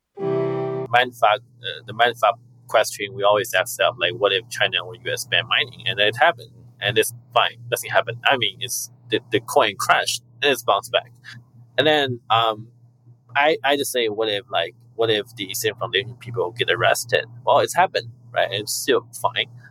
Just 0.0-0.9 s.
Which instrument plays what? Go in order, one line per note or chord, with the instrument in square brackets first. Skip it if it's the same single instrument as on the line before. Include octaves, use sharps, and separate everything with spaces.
[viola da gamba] C3 E3 G3 [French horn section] G4